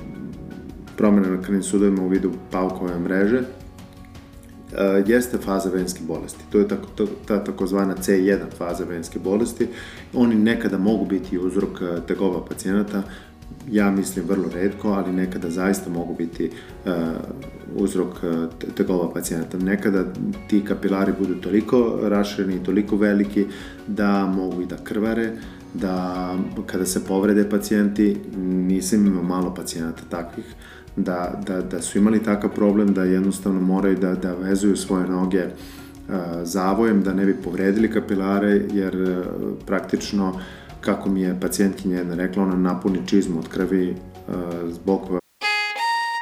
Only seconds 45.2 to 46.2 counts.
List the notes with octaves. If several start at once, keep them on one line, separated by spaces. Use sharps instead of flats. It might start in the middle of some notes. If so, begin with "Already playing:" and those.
G#4
A#5